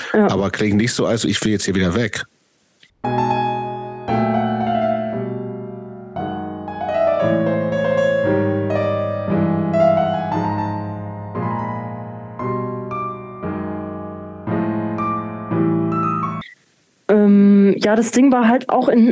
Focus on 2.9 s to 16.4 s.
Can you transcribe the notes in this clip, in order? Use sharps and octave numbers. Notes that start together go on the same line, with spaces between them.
B2 G#3 G#5
A5
G#5
A#2 F#3 A3 G5
F#5
F#5
F5
E5
F5
B2 G3
F#2 D#3 G#3 F#5
G#5
F#5
D#5
E5
D5
A2 E3 G#3 C#5
C5
C#5
C5
C#5
G#2 D#3 G3
D#5
D5
G2 E3 G#3
E5
F5
F#5
G#5
G#2 F3 G#3 A5
A#5
A5
A#2 F3 G#3 C6
B5
A#5
B5
B2 G3 C6
D6
F#2 D#3 G#3
A2 F3 G#3
D6
A2 E3 G3
E6
D#6
C#6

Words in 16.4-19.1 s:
Ähm, ja, das Ding war halt auch in,